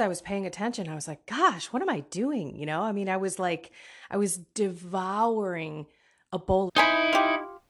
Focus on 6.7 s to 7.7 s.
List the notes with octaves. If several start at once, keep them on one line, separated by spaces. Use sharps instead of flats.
D#4 E4 C5 G#5 B5
F4 G4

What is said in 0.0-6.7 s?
I was paying attention. I was like, gosh, what am I doing? You know, I mean, I was like, I was devouring a bowl